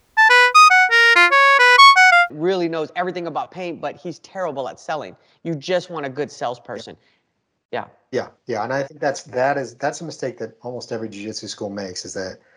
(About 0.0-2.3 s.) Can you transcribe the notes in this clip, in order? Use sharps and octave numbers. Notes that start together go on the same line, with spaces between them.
A5
B4
D#6
F#5
A#4
F4
C#5
B4
C#6
F#5
F5